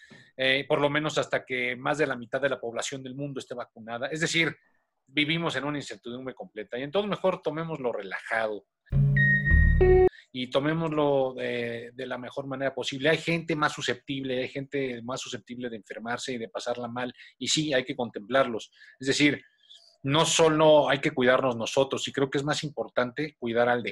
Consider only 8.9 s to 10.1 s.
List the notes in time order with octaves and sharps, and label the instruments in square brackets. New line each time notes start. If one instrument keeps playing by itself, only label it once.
[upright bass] C#3 G3
[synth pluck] A#6
[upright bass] D1 E3
[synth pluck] F#4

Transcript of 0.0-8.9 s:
eh, por lo menos hasta que más de la mitad de la población del mundo esté vacunada. Es decir, vivimos en una incertidumbre completa y entonces mejor tomémoslo relajado,